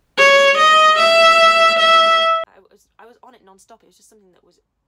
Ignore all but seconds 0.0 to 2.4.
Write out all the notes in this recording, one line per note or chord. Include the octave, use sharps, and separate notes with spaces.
C#5
D#5
E5
E5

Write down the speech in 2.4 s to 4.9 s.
I was I was on it non-stop. It was just something that was